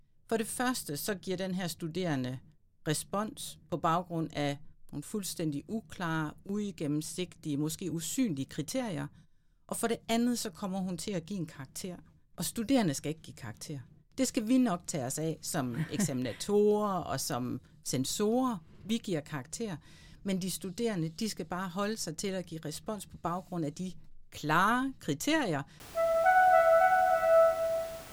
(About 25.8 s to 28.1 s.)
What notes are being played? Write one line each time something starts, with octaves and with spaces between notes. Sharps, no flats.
E5
F#5
E5
F#5
E5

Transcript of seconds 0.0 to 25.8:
For det første, så giver den her studerende respons på baggrund af nogle fuldstændig uklare, uigennemsigtige, måske usynlige kriterier. Og for det andet, så kommer hun til at give en karakter. Og studerende skal ikke give karakter. Det skal vi nok tage os af som eksaminatorer og som sensorer. Vi giver karakter. Men de studerende, de skal bare holde sig til at give respons på baggrund af de klare kriterier,